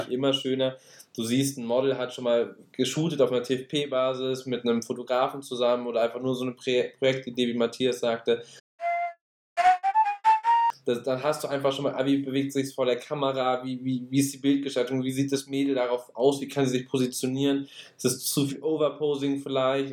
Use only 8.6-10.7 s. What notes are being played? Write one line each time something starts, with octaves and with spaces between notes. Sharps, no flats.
F5
F5
F#5
G5
A5
G#5
A5
A#5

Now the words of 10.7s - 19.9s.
Das, dann hast du einfach schon mal, ah, wie bewegt sich vor der Kamera, wie, wie, wie ist die Bildgestaltung, wie sieht das Mädel darauf aus, wie kann sie sich positionieren. Ist das zu viel Overposing vielleicht?